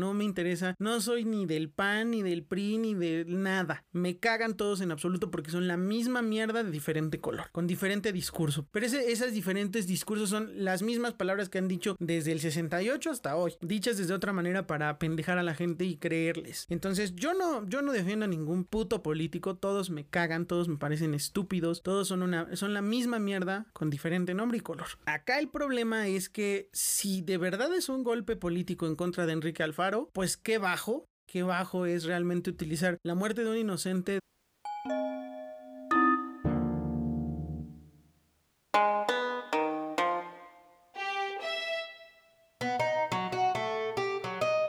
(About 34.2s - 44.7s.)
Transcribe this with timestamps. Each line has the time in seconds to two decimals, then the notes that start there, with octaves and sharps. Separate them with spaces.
34.65 G#5
34.85 C4 D#5
35.91 C4 D#4 E4 D#6 A6
36.44 D#2 D3 F3 A#3
38.74 G#3
39.09 B3
39.53 D#3
39.98 F3
40.98 G4
41.41 E5
42.61 B3
42.80 D#4
43.12 F#3
43.32 F#4
43.55 A3
43.97 G4
44.24 F#3
44.41 D#5